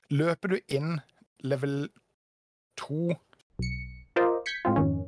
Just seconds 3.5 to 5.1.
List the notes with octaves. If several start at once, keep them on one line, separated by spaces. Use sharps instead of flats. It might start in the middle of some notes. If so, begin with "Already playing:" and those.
B1 C#7
F4 A#4 C5 D5 D#5
G6 G#6 B6 C#7
A2 G#3 C4 F4
F2 G#2 D#3 C#4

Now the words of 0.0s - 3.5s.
løper du inn level 2